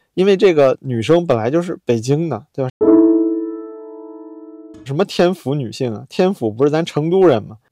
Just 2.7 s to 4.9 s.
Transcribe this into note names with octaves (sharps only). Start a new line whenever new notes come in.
D#4 E4 A4